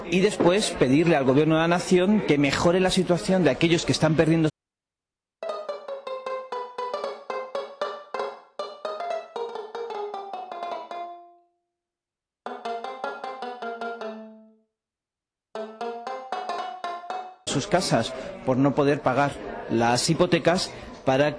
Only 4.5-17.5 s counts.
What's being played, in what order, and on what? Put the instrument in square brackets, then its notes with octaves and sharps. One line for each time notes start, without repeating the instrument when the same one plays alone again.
[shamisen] E5
D#5
D5
C#5
C5
C5
B4
B4
D5
C#5
C5
C#5
D5
C5
C#5
D5
D#5
F5
E5
A#4
A#4
A4
A#4
A4
G#4
G4
F#4
F4
F4
E4
F4
B3
A#3
C4
C#4
C4
B3
A#3
A#3
A3
A3
A#3
C4
F#4
F4
F#4
F4
F#4